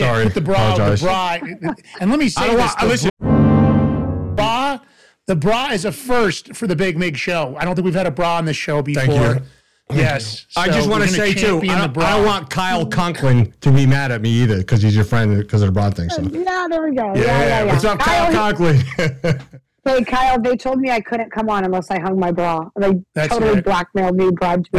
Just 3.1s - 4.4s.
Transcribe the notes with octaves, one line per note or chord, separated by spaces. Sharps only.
G1 D#2 G#2 D3 A3 C4
F#2